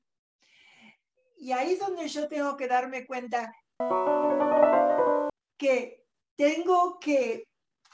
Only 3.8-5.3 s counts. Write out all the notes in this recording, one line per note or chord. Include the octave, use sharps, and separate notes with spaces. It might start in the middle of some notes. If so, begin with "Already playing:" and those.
Already playing: B3 E5
F#3
D4
D4
C#5
D4 D5
D#5
D4
E5
C5 F5
D#5
B4
D4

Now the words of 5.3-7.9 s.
que tengo que,